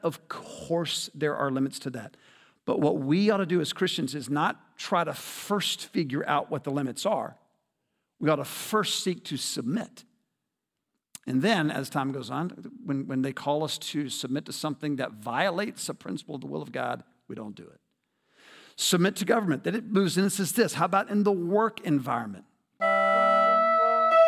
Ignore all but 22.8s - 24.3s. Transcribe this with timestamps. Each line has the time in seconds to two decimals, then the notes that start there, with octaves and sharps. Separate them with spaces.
22.81 G3 E5
23.14 A#3
23.47 A#3
23.79 A#3
24.11 E5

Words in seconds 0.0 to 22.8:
Of course, there are limits to that. But what we ought to do as Christians is not try to first figure out what the limits are. We ought to first seek to submit. And then, as time goes on, when, when they call us to submit to something that violates a principle of the will of God, we don't do it. Submit to government. Then it moves in and says this How about in the work environment?